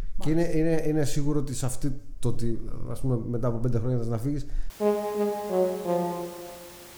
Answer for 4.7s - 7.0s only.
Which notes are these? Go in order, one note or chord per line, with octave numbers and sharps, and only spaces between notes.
G#3
G#3
F#3
F3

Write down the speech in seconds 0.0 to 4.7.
Και είναι, είναι, είναι σίγουρο ότι σε αυτή το ότι ας πούμε, μετά από πέντε χρόνια θες να φύγεις,